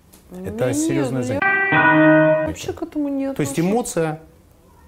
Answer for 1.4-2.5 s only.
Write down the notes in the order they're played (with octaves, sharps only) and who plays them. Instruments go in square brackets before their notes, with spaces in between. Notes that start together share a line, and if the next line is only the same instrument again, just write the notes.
[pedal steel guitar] G4
D#3 D#4 D#5 B5 F#6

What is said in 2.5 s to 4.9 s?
вообще к этому не То есть эмоция,